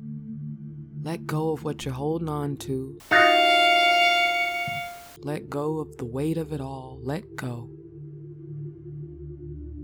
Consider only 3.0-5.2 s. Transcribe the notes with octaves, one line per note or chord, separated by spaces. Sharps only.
D#4 F4 F#4 F5 C#7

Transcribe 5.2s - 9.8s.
Let go of the weight of it all. Let go.